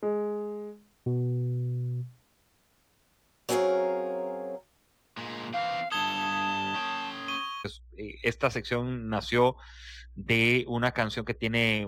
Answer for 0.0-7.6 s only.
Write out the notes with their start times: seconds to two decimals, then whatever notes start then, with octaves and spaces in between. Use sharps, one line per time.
0.03 G#3
1.06 B2
3.49 F#3 C4 C#4 G#4 A#4 F5
5.17 A#2 G#3
5.54 E3 C4 F5
5.92 G2 A4 A5 D#6 G#6 G7
6.75 C#4 G5
7.28 C#6 D#7 G7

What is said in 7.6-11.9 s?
es, esta sección nació de una canción que tiene